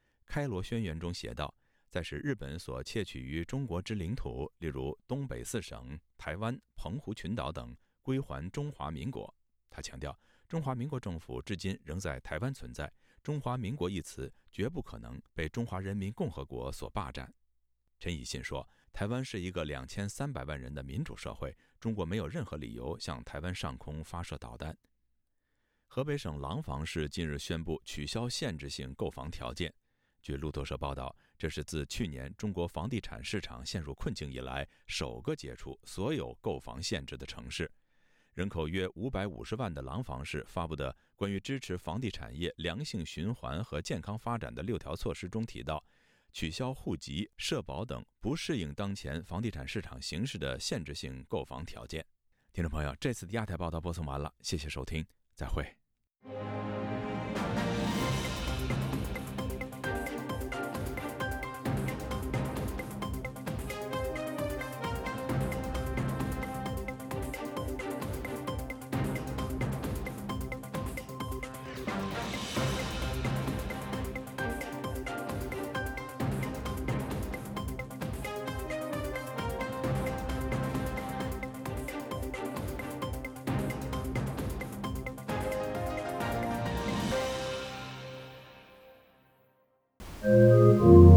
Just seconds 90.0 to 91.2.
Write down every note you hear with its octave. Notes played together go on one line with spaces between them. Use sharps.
A#2 G#3 C5
G#4
F2 D#3 F#3 A#3 F4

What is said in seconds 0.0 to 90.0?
：“开罗宣言中写道，在使日本所窃取于中国之领土，例如东北四省、台湾、澎湖群岛等，归还中华民国。”他强调，中华民国政府至今仍在台湾存在，中华民国一词绝不可能被中华人民共和国所霸占。陈以信说。台湾是一个两千三百万人的民主社会，中国没有任何理由向台湾上空发射导弹。河北省廊坊市近日宣布取消限制性购房条件。据路透社报道，这是自去年中国房地产市场陷入困境以来首个解除所有购房限制的城市。人口约五百五十万的廊坊市发布的关于支持房地产业良性循环和健康发展的六条措施中提到。取消户籍、社保等不适应当前房地产市场形势的限制性购房条件。听众朋友，这次的亚太报道播送完了，谢谢收听，再会。